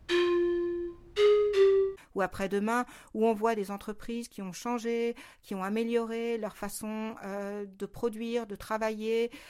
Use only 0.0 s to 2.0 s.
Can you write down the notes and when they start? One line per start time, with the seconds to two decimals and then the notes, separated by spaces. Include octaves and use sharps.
0.09 F4
1.17 G#4
1.54 G4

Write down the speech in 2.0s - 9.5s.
ou après-demain, où on voit des entreprises qui ont changé, qui ont amélioré leur façon de produire, de travailler,